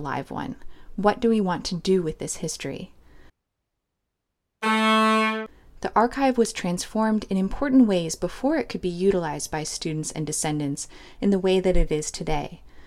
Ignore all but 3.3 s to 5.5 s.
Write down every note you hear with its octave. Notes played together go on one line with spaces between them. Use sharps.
A3